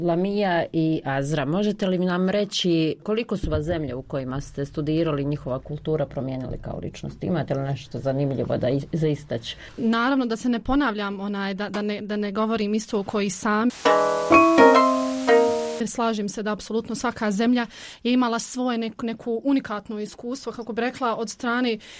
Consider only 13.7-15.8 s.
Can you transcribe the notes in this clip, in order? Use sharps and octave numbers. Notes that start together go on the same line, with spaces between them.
E3 G#3 D4
E4 C#6 D#7
C4 C#4 A#4 D#5
E5 C6
A#3 D#4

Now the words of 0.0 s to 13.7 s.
Lamija i Azra, možete li nam reći koliko su vas zemlje u kojima ste studirali njihova kultura promijenili kao ličnost? Imate li nešto zanimljivo da za istać? Naravno da se ne ponavljam onaj, da, da, ne, da ne govorim isto koji sam,